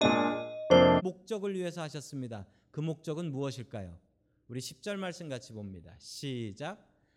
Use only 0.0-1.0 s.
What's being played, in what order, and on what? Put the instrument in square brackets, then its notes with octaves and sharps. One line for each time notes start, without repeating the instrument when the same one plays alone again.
[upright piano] A#2 G#3 D4 [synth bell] D#5
[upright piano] F2 C3 F3 A#3 D4 [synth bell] C5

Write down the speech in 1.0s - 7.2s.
목적을 위해서 하셨습니다. 그 목적은 무엇일까요? 우리 10절 말씀 같이 봅니다. 시작.